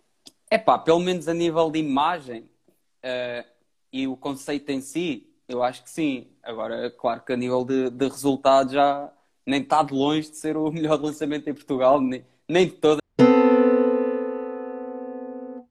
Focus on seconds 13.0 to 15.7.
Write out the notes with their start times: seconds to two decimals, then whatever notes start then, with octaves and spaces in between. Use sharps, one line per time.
13.19 B3 C4 A4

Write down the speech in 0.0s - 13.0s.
É pá, pelo menos a nível de imagem uh, e o conceito em si, eu acho que sim. Agora, claro que a nível de, de resultado já nem está de longe de ser o melhor lançamento em Portugal, nem, nem de todo